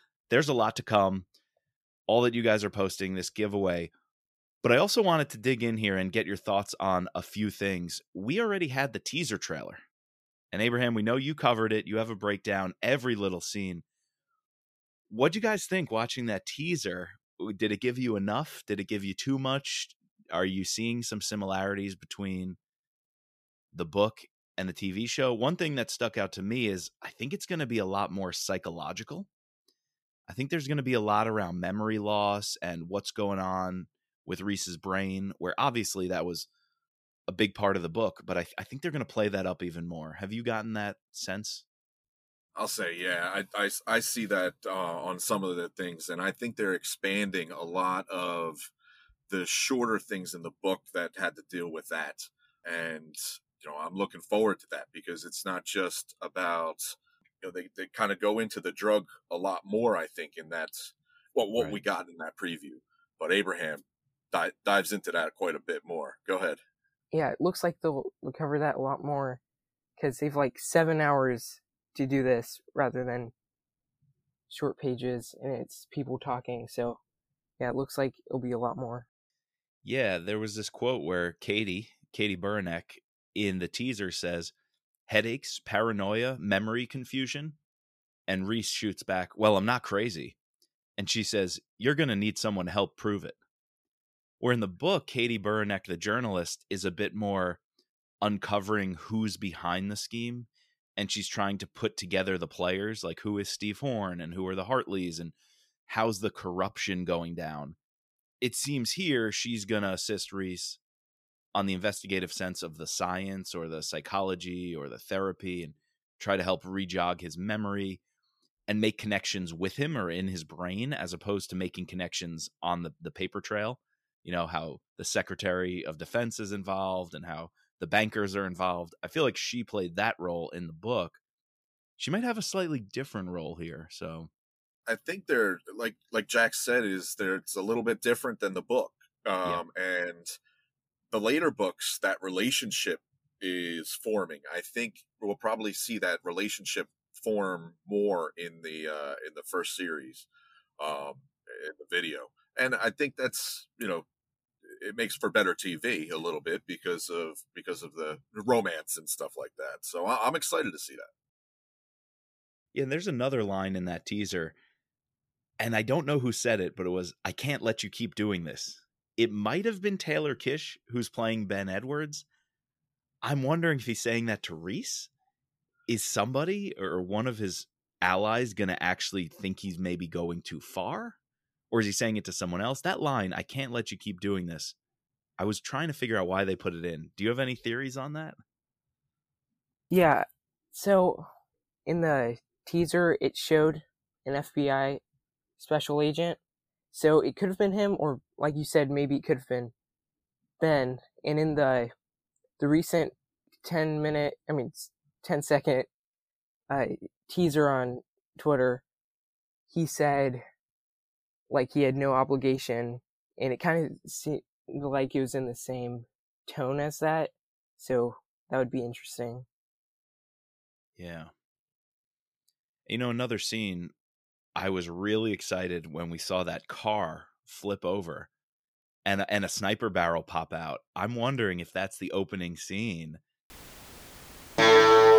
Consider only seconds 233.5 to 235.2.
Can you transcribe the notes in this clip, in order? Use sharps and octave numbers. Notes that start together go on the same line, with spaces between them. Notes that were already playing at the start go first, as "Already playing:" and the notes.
A2